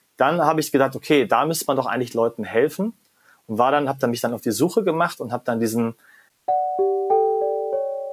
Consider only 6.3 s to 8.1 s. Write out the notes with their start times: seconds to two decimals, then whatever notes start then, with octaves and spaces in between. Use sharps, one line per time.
6.48 D5 F#5
6.79 G4
7.10 A4 G5
7.41 D5
7.73 C#5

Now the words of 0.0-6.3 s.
dann habe ich gedacht, okay, da müsste man doch eigentlich Leuten helfen und war dann, habe dann mich dann auf die Suche gemacht und habe dann diesen